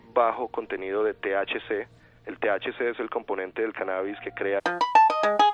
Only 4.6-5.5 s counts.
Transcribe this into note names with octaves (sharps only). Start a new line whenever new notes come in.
F3
B5
A5
D#5
G#3
G#4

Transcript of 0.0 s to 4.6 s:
bajo contenido de THC. El THC es el componente del cannabis que crea